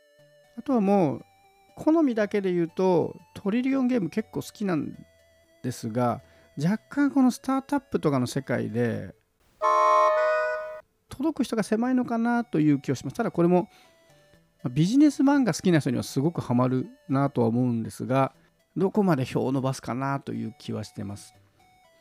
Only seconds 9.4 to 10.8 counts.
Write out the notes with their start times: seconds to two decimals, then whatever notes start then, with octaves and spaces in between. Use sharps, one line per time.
9.63 F4 A4 D#5 C#6
10.16 B4